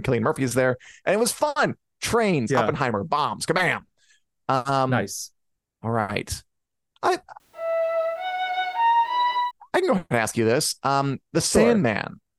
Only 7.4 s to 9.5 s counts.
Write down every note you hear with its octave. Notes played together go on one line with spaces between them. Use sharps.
E5
F#5
A#5
B5